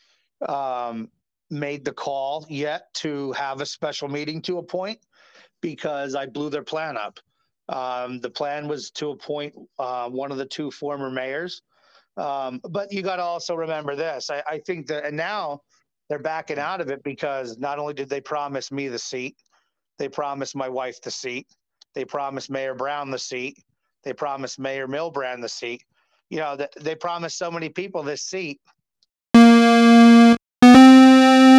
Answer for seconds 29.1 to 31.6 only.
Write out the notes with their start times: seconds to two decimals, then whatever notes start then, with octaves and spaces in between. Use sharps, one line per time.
29.34 A#3
30.62 B3
30.75 C4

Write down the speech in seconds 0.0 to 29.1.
um, made the call yet to have a special meeting to appoint because I blew their plan up. Um, the plan was to appoint uh, one of the two former mayors. Um, but you got to also remember this. I, I think that, and now they're backing out of it because not only did they promise me the seat, they promised my wife the seat. They promised Mayor Brown the seat. They promised Mayor Milbrand the seat. You know, they promised so many people this seat.